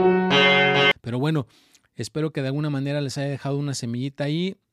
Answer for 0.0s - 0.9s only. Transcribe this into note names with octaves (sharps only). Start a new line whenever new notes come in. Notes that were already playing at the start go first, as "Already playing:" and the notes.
Already playing: F#3 F#4
C#3
C#3